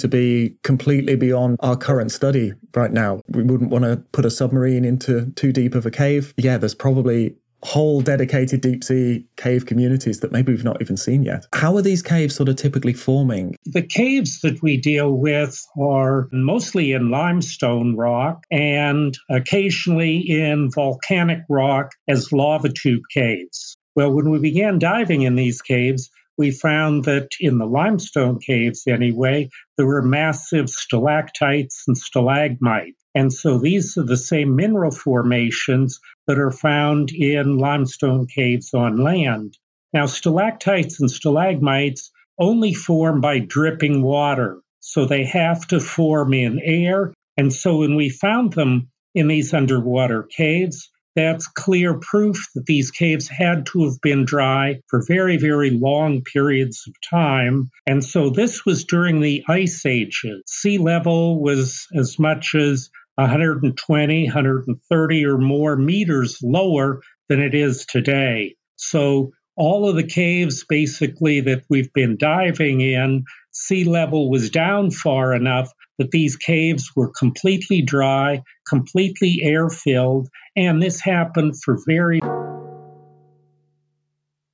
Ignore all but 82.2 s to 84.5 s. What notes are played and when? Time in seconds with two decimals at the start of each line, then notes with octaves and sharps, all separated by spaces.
82.22 D3 A#3 F#4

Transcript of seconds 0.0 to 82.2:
to be completely beyond our current study right now. We wouldn't want to put a submarine into too deep of a cave. Yeah, there's probably whole dedicated deep sea cave communities that maybe we've not even seen yet. How are these caves sort of typically forming? The caves that we deal with are mostly in limestone rock and occasionally in volcanic rock as lava tube caves. Well, when we began diving in these caves, we found that in the limestone caves, anyway, there were massive stalactites and stalagmites. And so these are the same mineral formations that are found in limestone caves on land. Now, stalactites and stalagmites only form by dripping water, so they have to form in air. And so when we found them in these underwater caves, that's clear proof that these caves had to have been dry for very, very long periods of time. And so this was during the ice ages. Sea level was as much as 120, 130 or more meters lower than it is today. So all of the caves basically that we've been diving in, sea level was down far enough that these caves were completely dry, completely air filled, and this happened for very,